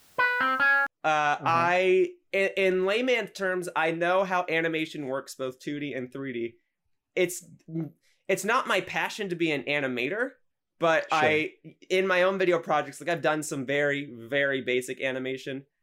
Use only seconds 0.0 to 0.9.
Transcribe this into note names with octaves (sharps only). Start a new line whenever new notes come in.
B4
C4
C#4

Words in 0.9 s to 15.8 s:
Uh, I, in, in layman terms, I know how animation works, both 2D and 3D. It's it's not my passion to be an animator, but I, in my own video projects, like I've done some very very basic animation,